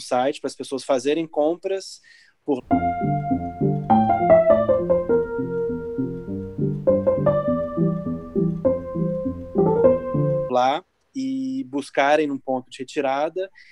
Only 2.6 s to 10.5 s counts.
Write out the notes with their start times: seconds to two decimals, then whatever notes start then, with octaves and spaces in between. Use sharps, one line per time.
2.71 F2 F5
3.01 D3 G3
3.30 F2
3.61 D3 G3
3.90 A2 G5
4.09 F5
4.20 F3
4.30 E5
4.49 A2 D5
4.69 C5
4.79 F3
4.90 C5
5.08 E2 A#4
5.38 C3 F3
5.69 E2
5.98 C3 F3
6.27 G2
6.58 D3 G3
6.87 G2 C5
7.07 C5
7.17 D3 G3
7.26 D5
7.47 E2
7.77 E3 G3
8.06 E2
8.35 E3 G3
8.65 F2 C5
8.94 E3 G3
9.25 F2
9.55 E3 G3 G4
9.66 A4
9.76 A#4
9.84 E2 C5
10.14 D3 F3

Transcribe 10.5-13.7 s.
lá e buscarem um ponto de retirada